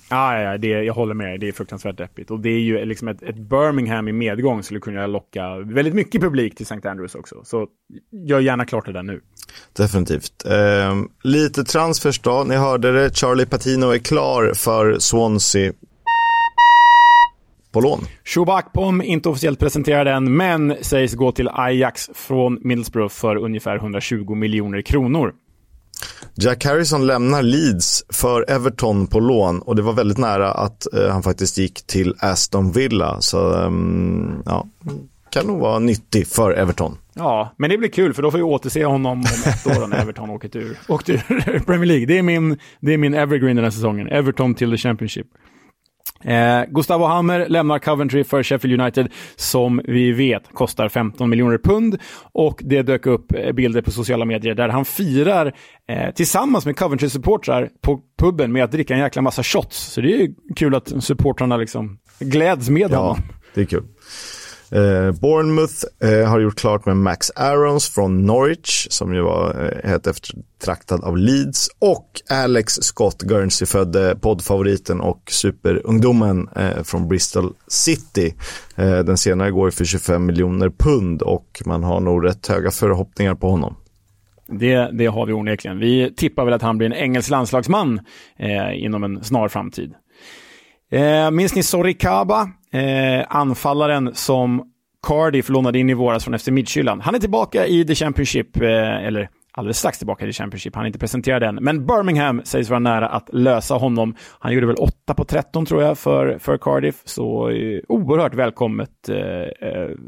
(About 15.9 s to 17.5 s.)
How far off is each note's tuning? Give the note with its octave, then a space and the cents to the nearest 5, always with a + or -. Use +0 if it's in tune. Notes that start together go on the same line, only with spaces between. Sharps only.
A#5 -10
A#5 +45